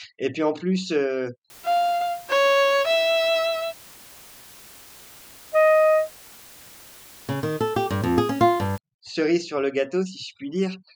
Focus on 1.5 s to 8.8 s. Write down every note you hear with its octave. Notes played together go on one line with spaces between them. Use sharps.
F5
C#5
E5
D#5
C#3
D#3
A4
G4
G2
F2
G#4
C#4
F4
G2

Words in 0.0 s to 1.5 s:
Et puis en plus, euh,